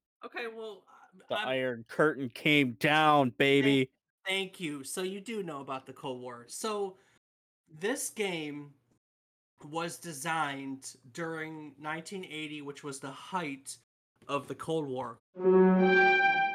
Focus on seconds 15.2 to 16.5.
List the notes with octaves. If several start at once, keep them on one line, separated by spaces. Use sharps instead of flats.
F#3
G5